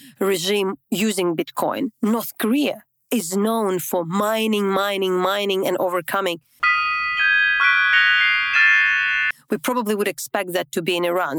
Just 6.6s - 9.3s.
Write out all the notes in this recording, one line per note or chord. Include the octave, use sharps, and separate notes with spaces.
D#6 F6 B6 D#7
G6 G#6 D#7 G7
C#6 F6 F#6 B6 D7
F#6 A#6 C#7 F7 G7
C7
F6 A6 D#7 E7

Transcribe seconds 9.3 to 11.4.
We probably would expect that to be in Iran.